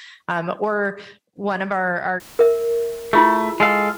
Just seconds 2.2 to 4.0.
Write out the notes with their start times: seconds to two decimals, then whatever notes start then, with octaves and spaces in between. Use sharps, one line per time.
2.39 A#4 E5
3.13 A3 E4 F4 G#4
3.60 G#3 A4 F5